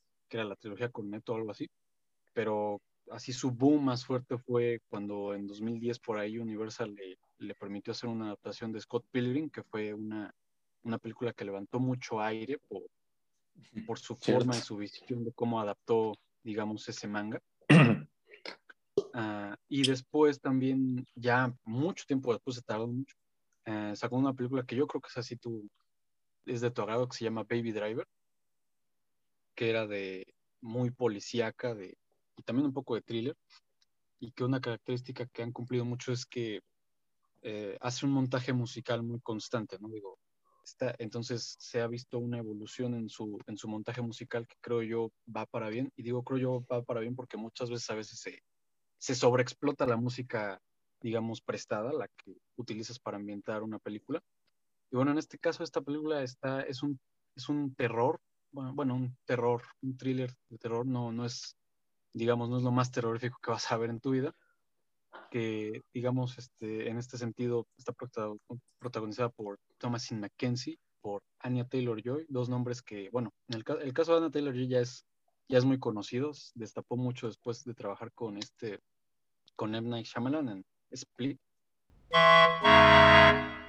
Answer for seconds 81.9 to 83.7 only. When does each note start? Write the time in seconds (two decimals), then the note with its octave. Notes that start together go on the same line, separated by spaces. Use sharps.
82.13 E3 E5 C6 C#6
82.64 E2 C#3 G#3 D#4 E5 C#6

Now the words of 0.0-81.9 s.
que era la trilogía con Neto o algo así pero así su boom más fuerte fue cuando en 2010 por ahí Universal le, permitió hacer una adaptación de Scott Pilgrim, que fue una, una película que levantó mucho aire por, por su forma y su visión de cómo adaptó, digamos, ese manga. Ah, y después también, ya mucho tiempo después, se tardó mucho, eh, sacó una película que yo creo que es así tú, es de tu agrado, que se llama Baby Driver, que era de muy policíaca, de y también un poco de thriller, y que una característica que han cumplido mucho es que eh, hace un montaje musical muy constante, ¿no? Digo, está, entonces se ha visto una evolución en su, en su montaje musical que creo yo va para bien, y digo creo yo va para bien porque muchas veces a veces se, se sobreexplota la música, digamos, prestada, la que utilizas para ambientar una película. Y bueno, en este caso esta película está, es, un, es un terror, bueno, un terror, un thriller de terror, no, no es digamos, no es lo más terrorífico que vas a ver en tu vida, que, digamos, este, en este sentido está protagonizada por Thomasin McKenzie, por Anya Taylor-Joy, dos nombres que, bueno, en el, el caso de Anya Taylor-Joy ya es, ya es muy conocido, destapó mucho después de trabajar con este, con M. Night en Split,